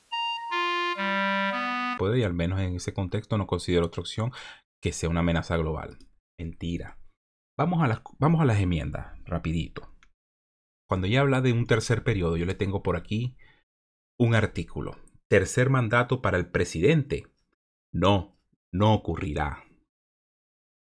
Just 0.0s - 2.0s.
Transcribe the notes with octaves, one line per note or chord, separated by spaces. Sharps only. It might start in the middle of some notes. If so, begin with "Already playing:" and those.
A#5
F4
G3
B3